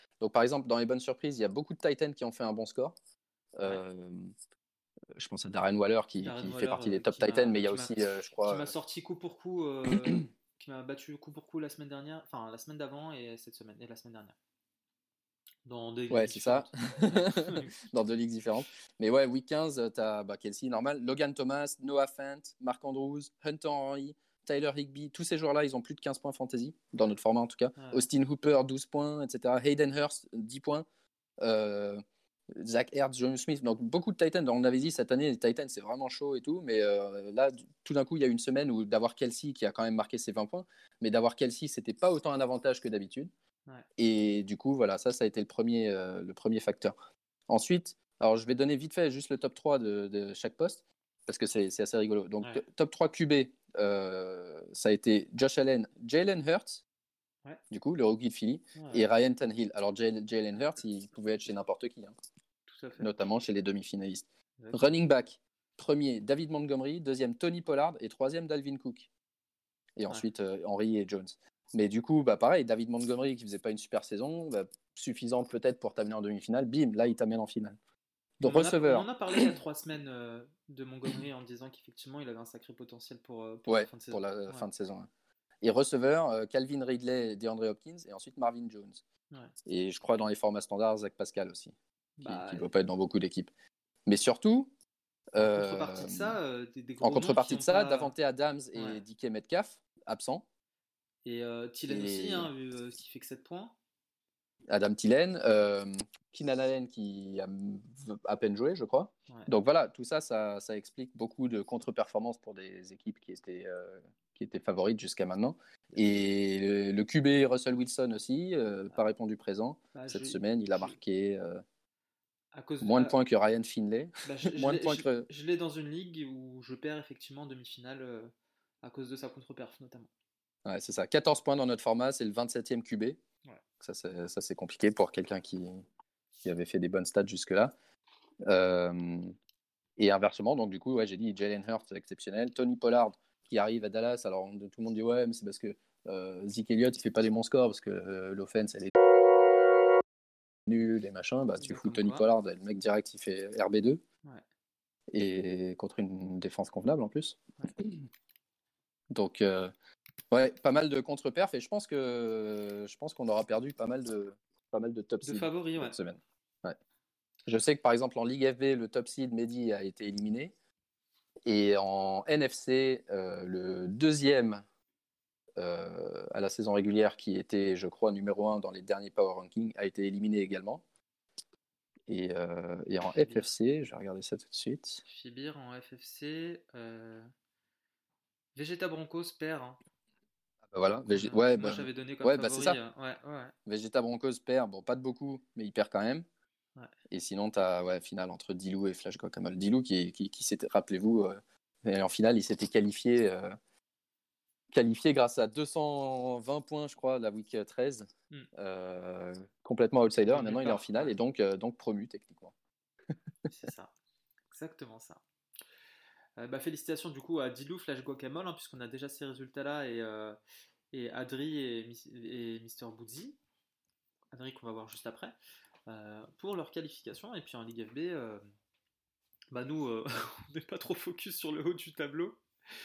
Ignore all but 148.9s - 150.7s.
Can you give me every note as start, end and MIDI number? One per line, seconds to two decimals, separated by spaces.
148.95 150.00 66
148.95 150.00 70
148.95 150.00 71
148.95 150.00 73
148.95 150.00 77